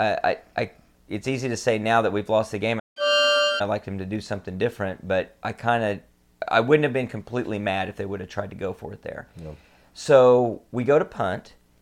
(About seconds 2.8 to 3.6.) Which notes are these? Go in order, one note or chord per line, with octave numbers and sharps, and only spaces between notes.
D5 F6 G6